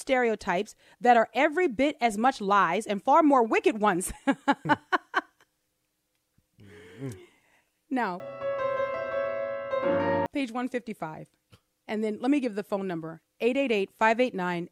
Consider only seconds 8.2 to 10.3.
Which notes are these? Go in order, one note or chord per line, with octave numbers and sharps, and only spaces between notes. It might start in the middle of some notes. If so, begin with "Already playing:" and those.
Already playing: C3 C#5 E5
C#5
C5
C5
E5
C#5
C5
G2 F3 A#3 C#4 C#5
A#4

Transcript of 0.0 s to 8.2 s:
stereotypes that are every bit as much lies and far more wicked ones. now,